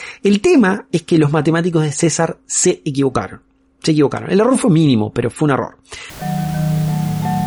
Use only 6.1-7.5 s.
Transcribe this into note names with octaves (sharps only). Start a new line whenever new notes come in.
D#3 F#3
D#2
D#3 F#3
A2
F#3 A3
A2
F#3 A3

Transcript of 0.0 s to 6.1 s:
El tema es que los matemáticos de César se equivocaron. Se equivocaron. El error fue mínimo, pero fue un error.